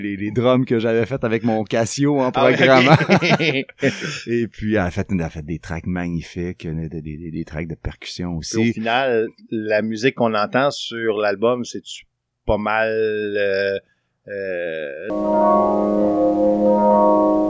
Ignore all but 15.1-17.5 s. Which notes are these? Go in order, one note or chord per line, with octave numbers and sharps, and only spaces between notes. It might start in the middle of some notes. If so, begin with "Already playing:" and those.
Already playing: G#2 D#3 F#3 C#5
D#4
F4
F#4
G#2 F#3 G#4
G#2 F3
G#2 F3
D#4
F4
G#2 D#3 F#3 F#4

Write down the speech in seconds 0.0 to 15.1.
les, les drums que j'avais fait avec mon Casio en Ah programmant. Et puis elle a fait, elle a fait des tracks magnifiques, des, des, des, tracks de percussion Puis au aussi. final, la musique qu'on entend sur l'album, c'est pas mal euh, euh,